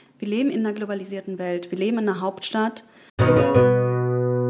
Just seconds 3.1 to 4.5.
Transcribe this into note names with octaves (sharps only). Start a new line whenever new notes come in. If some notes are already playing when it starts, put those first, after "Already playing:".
B2 D#3
B3
C#3
B2 B3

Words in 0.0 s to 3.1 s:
wir leben in einer globalisierten Welt, wir leben in einer Hauptstadt.